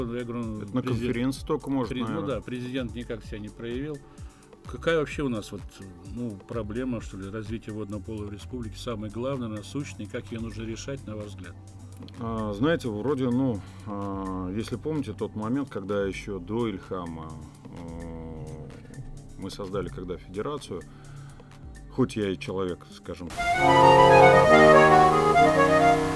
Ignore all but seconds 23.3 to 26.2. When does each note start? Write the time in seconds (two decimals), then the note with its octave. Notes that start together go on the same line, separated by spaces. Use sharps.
23.38 F5
23.53 F#2 C#3 F3 F#5
23.68 B5
23.83 A#5
23.98 B5
24.10 G#5
24.21 F#5
24.33 D#5
24.44 D#2 D#3 D#5
24.53 F5
24.58 D#5
24.74 C#5
24.89 F#4
25.11 G#4
25.34 F#2 D#3 F5
25.46 D#5
25.57 C#5
25.68 D#5
25.80 F5